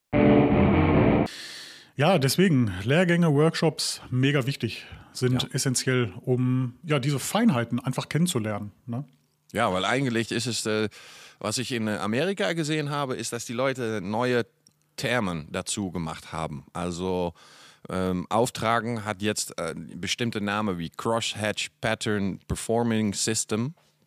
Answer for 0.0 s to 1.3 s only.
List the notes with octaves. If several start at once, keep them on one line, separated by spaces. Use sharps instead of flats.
C#2 B2 D3
E1 C2 F2
F2 D#3
D#1 A1 D2 C3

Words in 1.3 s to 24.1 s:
Ja, deswegen Lehrgänge, Workshops, mega wichtig, sind Ja. essentiell, um ja diese Feinheiten einfach kennenzulernen. Ne? Ja, weil eigentlich ist es, äh, was ich in Amerika gesehen habe, ist, dass die Leute neue Termen dazu gemacht haben. Also ähm, Auftragen hat jetzt äh, bestimmte Namen wie Crosshatch Pattern Performing System